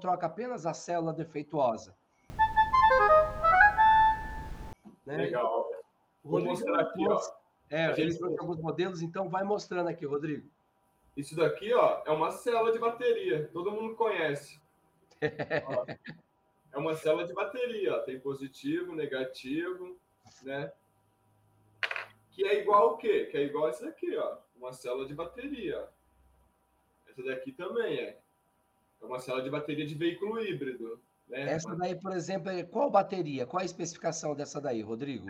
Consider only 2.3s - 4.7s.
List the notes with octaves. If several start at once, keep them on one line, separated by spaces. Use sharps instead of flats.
A5
A5
C6
A5
C5
G#4
D#5
E5
F#5
G#5
A5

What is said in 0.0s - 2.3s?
troca apenas a célula defeituosa?